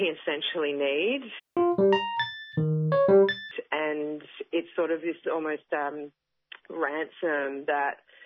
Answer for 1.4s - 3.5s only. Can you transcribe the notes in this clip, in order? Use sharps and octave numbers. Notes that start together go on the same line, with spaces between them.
F4
G3
A#5
A6
D#3
C#5
G3
A6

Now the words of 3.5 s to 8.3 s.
and it's sort of this almost um, ransom that